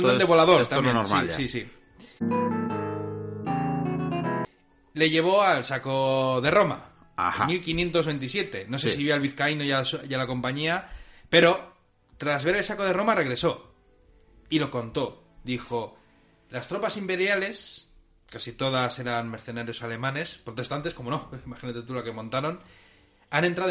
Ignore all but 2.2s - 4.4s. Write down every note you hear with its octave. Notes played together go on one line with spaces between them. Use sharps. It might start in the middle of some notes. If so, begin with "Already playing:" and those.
Already playing: G#2 F3 A#3
B4
A4
G#2 D#3 G#3 A4
E2 C#3 G4
F#4
F#4
F4
C3 F3 G#3 B3 E4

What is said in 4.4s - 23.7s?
Le llevó al saco de Roma. Ajá. en 1527. No sé Sí. si vio al vizcaíno y a, su- y a la compañía, pero tras ver el saco de Roma regresó y lo contó. Dijo, las tropas imperiales, casi todas eran mercenarios alemanes, protestantes, como no, imagínate tú lo que montaron, han entrado